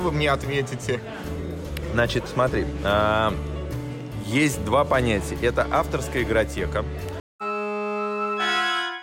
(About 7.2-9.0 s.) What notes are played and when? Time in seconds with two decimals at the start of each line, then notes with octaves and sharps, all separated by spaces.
7.41 G#3 E6
8.39 F4 F#5 B5 G#6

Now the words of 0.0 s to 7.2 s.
вы мне ответите? Значит, смотри, э, есть два понятия. Это авторская игротека,